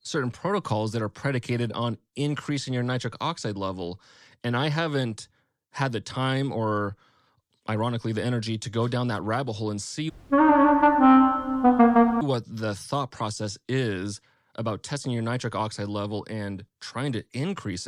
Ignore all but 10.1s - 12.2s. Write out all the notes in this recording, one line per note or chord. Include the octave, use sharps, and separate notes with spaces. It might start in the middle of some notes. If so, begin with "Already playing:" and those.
C#4
D#4
D4
C#4
D4
D4
C4
B3
A#3
A#3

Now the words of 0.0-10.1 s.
certain protocols that are predicated on increasing your nitric oxide level. And I haven't had the time or ironically the energy to go down that rabbit hole and see